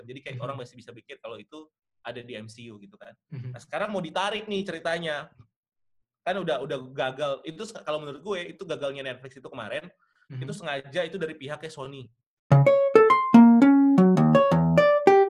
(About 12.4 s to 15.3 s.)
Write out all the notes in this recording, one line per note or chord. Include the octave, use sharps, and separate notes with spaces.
C#3
C#5
A4
C6
A#3
C#4
F#3
D#2
C#5
E2
D5
G4